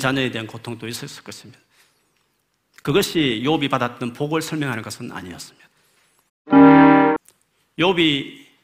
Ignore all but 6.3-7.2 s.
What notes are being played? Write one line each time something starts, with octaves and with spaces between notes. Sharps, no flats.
D#3 G3 C#4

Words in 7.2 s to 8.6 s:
욥이